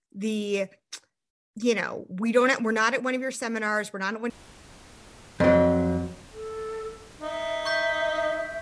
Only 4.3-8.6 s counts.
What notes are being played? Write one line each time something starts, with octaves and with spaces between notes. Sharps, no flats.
F2 F#3
A4
D#4 E5
C#6 G6 B6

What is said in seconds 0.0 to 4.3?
the you know we don't we're not at one of your seminars we're not at one